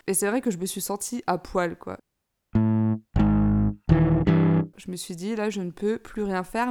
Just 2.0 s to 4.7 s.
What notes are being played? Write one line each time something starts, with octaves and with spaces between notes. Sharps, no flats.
A2
G#1 G#2
D#1 D#3 E3
G2 E3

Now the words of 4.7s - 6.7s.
Je me suis dit, là, je ne peux plus rien faire.